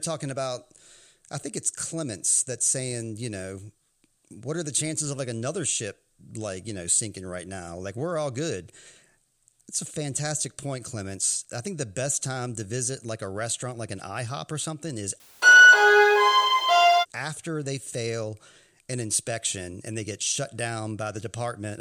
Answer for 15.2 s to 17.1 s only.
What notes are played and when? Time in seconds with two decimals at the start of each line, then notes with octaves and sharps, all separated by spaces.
15.43 F#6
15.76 G#4
16.19 C6
16.69 F5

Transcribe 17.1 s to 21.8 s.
after they fail an inspection and they get shut down by the Department